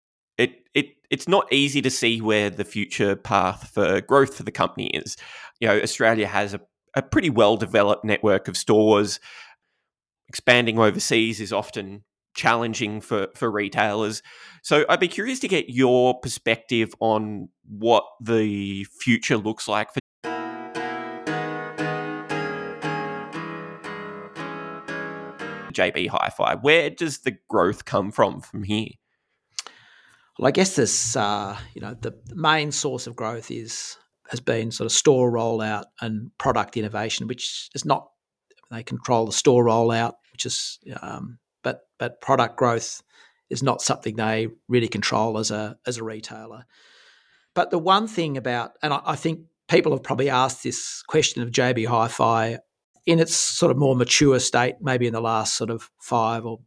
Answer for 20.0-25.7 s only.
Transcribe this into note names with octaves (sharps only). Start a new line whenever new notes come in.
B2 A#3 E4
B2 A#3 E4
D#3 G#3 B3 D#4
D#3 G#3 B3 D#4
G2 D#3 A#3 C#4 G#4
G2 D#3 A#3 C#4 G#4
G2 E3 G#3
G2 E3 G#3
G2 E3 G#3 C#4
G2 E3 G#3 C#4
G2 D#3 G3 A#3